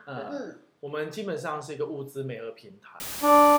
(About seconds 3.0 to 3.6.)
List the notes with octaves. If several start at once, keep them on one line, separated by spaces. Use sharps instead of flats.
D4